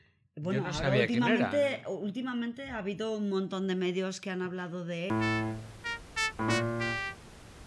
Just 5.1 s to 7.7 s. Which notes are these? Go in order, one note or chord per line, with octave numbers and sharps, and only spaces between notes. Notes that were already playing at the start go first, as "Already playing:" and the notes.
Already playing: A2
A4
A#4
A4
A2
A#2 F#4
G4